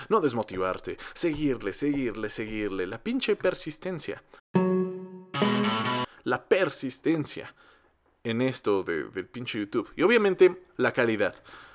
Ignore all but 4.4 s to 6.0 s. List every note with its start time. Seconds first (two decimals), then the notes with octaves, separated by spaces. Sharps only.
4.55 F#3
5.35 C#3
5.42 B2 G#3
5.64 A2
5.85 B2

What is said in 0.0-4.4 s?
no desmotivarte, seguirle, seguirle, seguirle, la pinche persistencia,